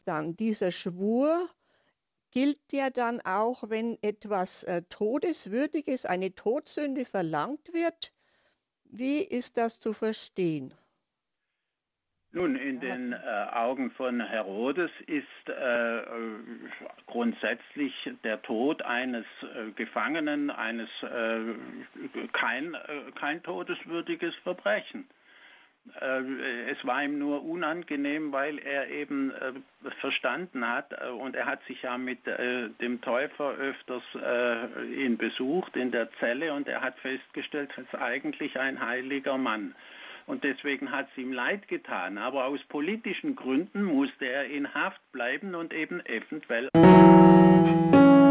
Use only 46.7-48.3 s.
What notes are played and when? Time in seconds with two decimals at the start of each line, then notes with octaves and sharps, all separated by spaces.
46.75 E3
46.83 F#3
46.93 E3
47.93 C#4